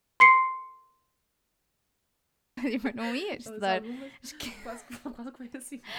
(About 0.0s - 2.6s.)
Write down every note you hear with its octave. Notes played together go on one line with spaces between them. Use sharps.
C6 C7 C#7